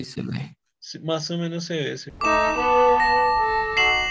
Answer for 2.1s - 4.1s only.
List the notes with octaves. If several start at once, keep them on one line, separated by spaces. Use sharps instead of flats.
A3 D#4 D6 E7
B3 B4 A5
A#6
A4
D#4 F#4 C7 E7 F#7